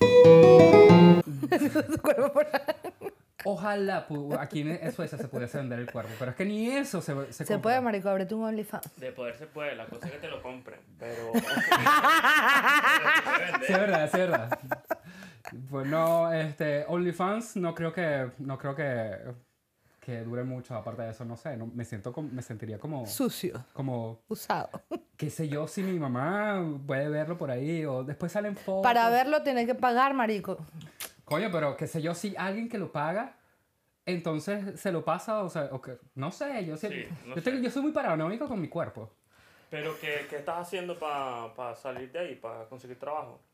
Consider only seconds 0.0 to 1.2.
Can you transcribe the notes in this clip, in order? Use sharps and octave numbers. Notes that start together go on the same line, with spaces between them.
B4
E3
F#4
E4
G#4
F3